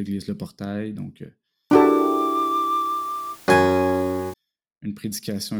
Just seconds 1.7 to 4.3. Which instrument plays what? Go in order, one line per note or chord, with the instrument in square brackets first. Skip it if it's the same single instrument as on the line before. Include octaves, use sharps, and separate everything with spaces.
[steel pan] D4 F#4 A4 [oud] E4 G4 A#4 [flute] D6
[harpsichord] F#2 G#5 [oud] C#4 F4 B4